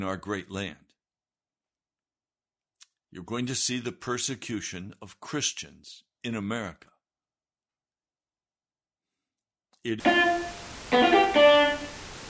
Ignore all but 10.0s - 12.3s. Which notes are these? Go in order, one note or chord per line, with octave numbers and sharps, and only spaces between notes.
F4
B3
F4
G4
D4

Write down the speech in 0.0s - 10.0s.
our great land. You're going to see the persecution of Christians in America. It